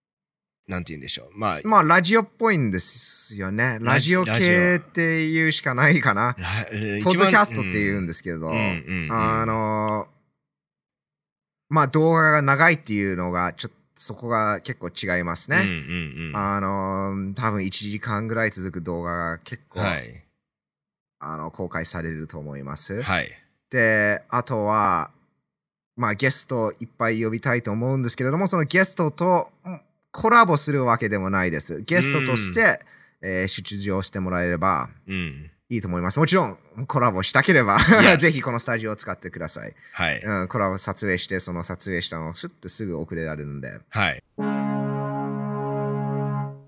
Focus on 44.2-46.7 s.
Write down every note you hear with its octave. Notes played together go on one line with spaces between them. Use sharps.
C#3 G#3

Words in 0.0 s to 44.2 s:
なんて言うんでしょう。まあ、まあ、ラジオっぽいんですよね。ラジオ系っていうしかないかな。ラポッドキャストって言うんでですけど、うんうんうんあの、まあ動画が長いっていうのが、ちょっとそこが結構違いますうんうんね。うん。あの、多分1時間ぐらい続く動画が結構、はい。あの公開されると思います。はい。で、あとは、まあゲストいっぱい呼びたいと思うんですけれども、そのゲストとうんコラボするわけでもないです。ゲストとして、えー出場してもらえればうん。いいと思います。もちろんコラボしたければ.ぜひこのスタジオを使ってください。はい。うん、コラボ撮影して、その撮影したのをスッてすぐ送れられるんで、はい。